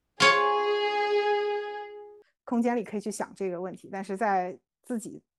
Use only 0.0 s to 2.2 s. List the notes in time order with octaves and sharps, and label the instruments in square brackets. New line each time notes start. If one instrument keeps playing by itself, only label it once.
[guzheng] F4 C#5 [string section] G#4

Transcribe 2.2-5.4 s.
空间里可以去想这个问题，但是在自己